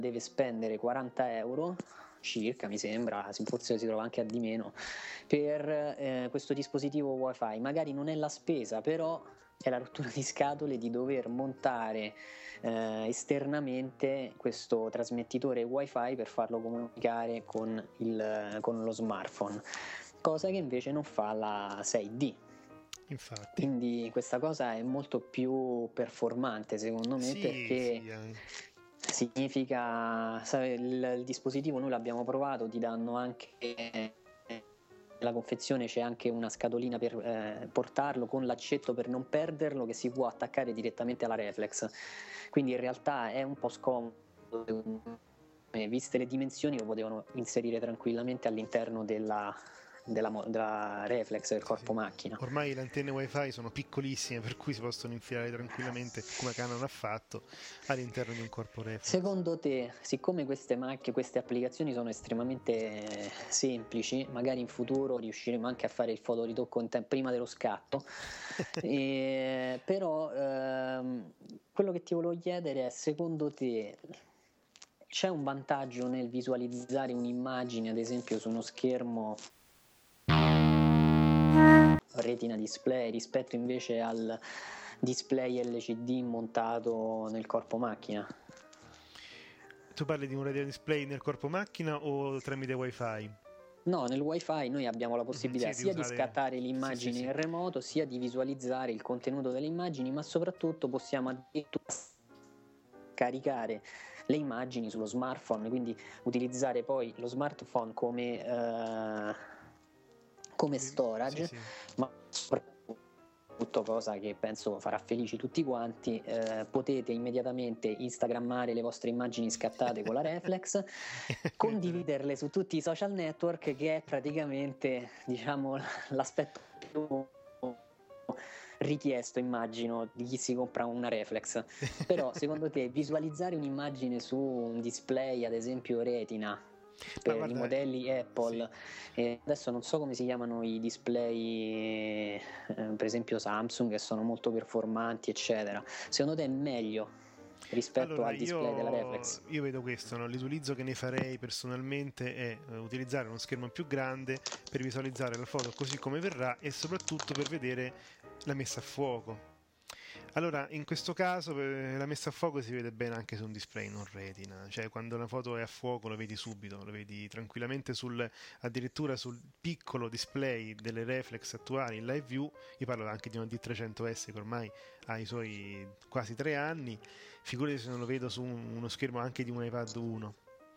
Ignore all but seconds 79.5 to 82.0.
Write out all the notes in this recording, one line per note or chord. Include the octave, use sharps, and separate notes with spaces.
D#2
D#4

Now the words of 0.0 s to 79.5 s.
deve spendere 40 euro circa, mi sembra, forse si trova anche a di meno, per eh, questo dispositivo wifi. Magari non è la spesa, però è la rottura di scatole di dover montare eh, esternamente questo trasmettitore wifi per farlo comunicare con, il, con lo smartphone, cosa che invece non fa la 6D. Infatti. Quindi questa cosa è molto più performante secondo me sì, perché sì, significa il, il, dispositivo noi l'abbiamo provato, ti danno anche nella confezione c'è anche una scatolina per eh, portarlo con l'accetto per non perderlo che si può attaccare direttamente alla reflex. Quindi in realtà è un po' scomodo. Viste le dimensioni lo potevano inserire tranquillamente all'interno della, della, della reflex del corpo sì. macchina. Ormai le antenne wifi sono piccolissime per cui si possono infilare tranquillamente come Canon ha fatto all'interno di un corpo reflex. Secondo te, siccome queste macchine, queste applicazioni sono estremamente semplici, magari in futuro riusciremo anche a fare il fotoritocco te- prima dello scatto, e, però ehm, quello che ti volevo chiedere è secondo te c'è un vantaggio nel visualizzare un'immagine, ad esempio, su uno schermo